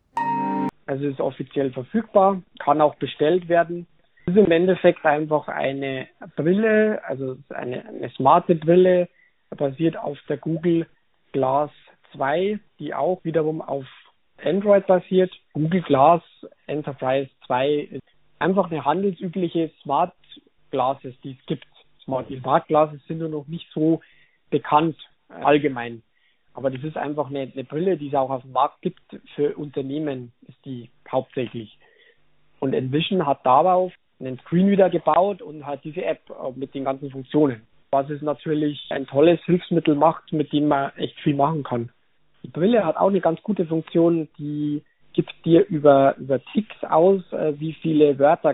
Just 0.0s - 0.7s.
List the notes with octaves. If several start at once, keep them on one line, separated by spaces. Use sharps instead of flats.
D3 G3 C4 A#5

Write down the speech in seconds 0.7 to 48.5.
also ist offiziell verfügbar, kann auch bestellt werden. Es ist im Endeffekt einfach eine Brille, also eine, eine smarte Brille, basiert auf der Google Glass 2, die auch wiederum auf Android basiert. Google Glass Enterprise 2 ist einfach eine handelsübliche Smart Glasses, die es gibt. Smart, Smart Glasses sind nur noch nicht so bekannt allgemein. Aber das ist einfach eine, eine Brille, die es auch auf dem Markt gibt für Unternehmen, ist die hauptsächlich. Und Envision hat darauf einen Screen wieder gebaut und hat diese App mit den ganzen Funktionen. Was es natürlich ein tolles Hilfsmittel macht, mit dem man echt viel machen kann. Die Brille hat auch eine ganz gute Funktion, die gibt dir über, über Ticks aus, äh, wie viele Wörter